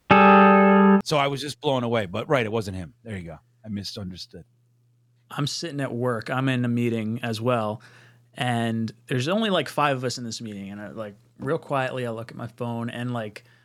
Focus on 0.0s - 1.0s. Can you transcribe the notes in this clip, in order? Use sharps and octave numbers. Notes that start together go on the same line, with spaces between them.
G3 G#4 A4